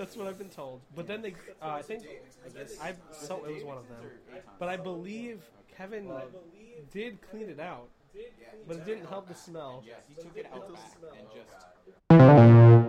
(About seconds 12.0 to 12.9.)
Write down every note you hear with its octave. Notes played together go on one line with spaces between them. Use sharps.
E3
C3
D3
A#2